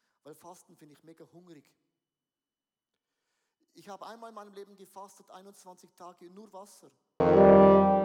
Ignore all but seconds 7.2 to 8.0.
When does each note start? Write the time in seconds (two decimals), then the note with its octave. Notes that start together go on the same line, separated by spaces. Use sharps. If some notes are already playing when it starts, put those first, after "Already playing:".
Already playing: F2 D#3
7.35 G3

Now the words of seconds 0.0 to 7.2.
weil Fasten finde ich mega hungrig. Ich habe einmal in meinem Leben gefastet, 21 Tage, nur Wasser.